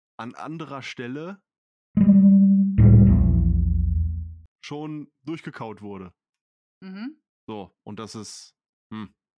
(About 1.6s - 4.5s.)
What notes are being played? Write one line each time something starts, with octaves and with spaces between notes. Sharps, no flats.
G3 G#3
C#2 A2 G3
A#1 E2